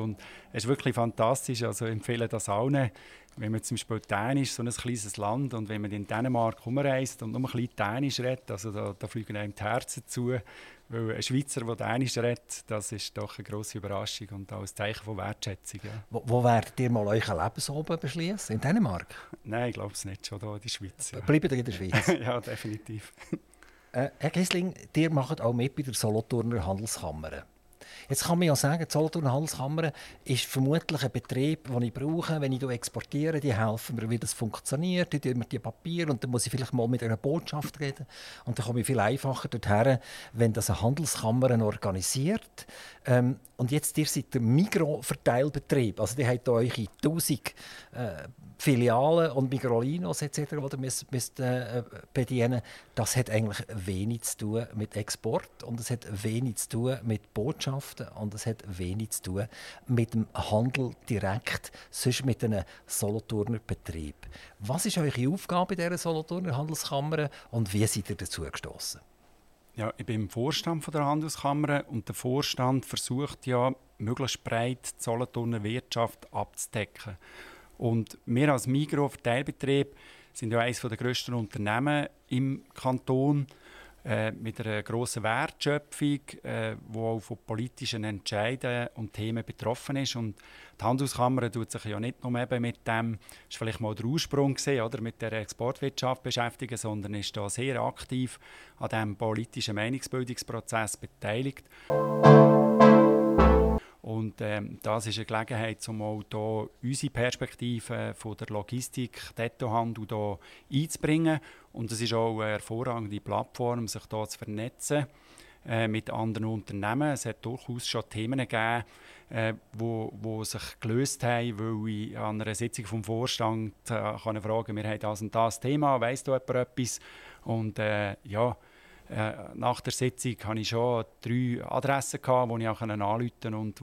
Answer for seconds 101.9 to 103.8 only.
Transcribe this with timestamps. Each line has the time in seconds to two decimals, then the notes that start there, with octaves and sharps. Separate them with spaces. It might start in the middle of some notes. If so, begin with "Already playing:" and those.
Already playing: D3 A3 E4 C5
102.23 D3 A3 E4 C5
102.80 D3 A3 E4 C5
103.37 C2 C3 E3 A3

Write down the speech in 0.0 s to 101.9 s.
Und es ist wirklich fantastisch. Also empfehle das allen. Wenn man zum Beispiel Dänisch, so ein kleines Land, und wenn man in Dänemark umreist und nur ein bisschen Dänisch redet, also da, da fliegen einem die Herzen zu. Weil ein Schweizer, der Dänisch redet, das ist doch eine grosse Überraschung und auch ein Zeichen von Wertschätzung. Ja. Wo, wo werdet ihr mal euren Lebensoben beschließen? In Dänemark? Nein, ich glaube es nicht. Schon hier in der Schweiz. Ja. Bleibt ihr in der Schweiz? ja, definitiv. Äh, Herr Gessling, ihr macht auch mit bei der Solothurner Handelskammer. Jetzt kann man ja sagen, die Solothurner Handelskammer ist vermutlich ein Betrieb, den ich brauche, wenn ich exportiere. Die helfen mir, wie das funktioniert. Die mir die Papiere und dann muss ich vielleicht mal mit einer Botschaft reden. Und dann komme ich viel einfacher dorthin, wenn das eine Handelskammer organisiert. Ähm, und jetzt, ihr seid der Mikro-Verteilbetrieb. Also, die habt eure 1000 äh, Filialen und Migrolinos etc., die ihr müsst, müsst äh, bedienen Das hat eigentlich wenig zu tun mit Export und es hat wenig zu tun mit Botschaften und es hat wenig zu tun mit dem Handel direkt, sonst mit einem Solothurner Betrieb. Was ist eure Aufgabe in dieser Solothurner Handelskammer und wie seid ihr dazu gestoßen? Ja, ich bin im Vorstand von der Handelskammer und der Vorstand versucht ja, möglichst breit die Solothurner Wirtschaft abzudecken. Und wir als Migros-Verteilbetrieb sind ja eines der grössten Unternehmen im Kanton äh, mit einer grossen Wertschöpfung, äh, die auch von politischen Entscheiden und Themen betroffen ist. Und die Handelskammer tut sich ja nicht nur eben mit dem, ist vielleicht mal der Ursprung gewesen, oder, mit der Exportwirtschaft beschäftigen, sondern ist da sehr aktiv an diesem politischen Meinungsbildungsprozess beteiligt.